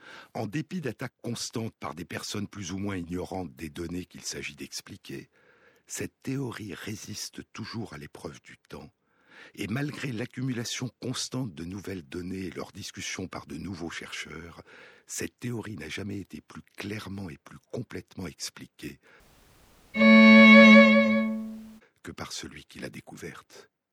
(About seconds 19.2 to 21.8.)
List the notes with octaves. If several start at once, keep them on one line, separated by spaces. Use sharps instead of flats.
A3 C#5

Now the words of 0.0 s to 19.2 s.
en dépit d'attaques constantes par des personnes plus ou moins ignorantes des données qu'il s'agit d'expliquer, cette théorie résiste toujours à l'épreuve du temps, et malgré l'accumulation constante de nouvelles données et leur discussion par de nouveaux chercheurs, cette théorie n'a jamais été plus clairement et plus complètement expliquée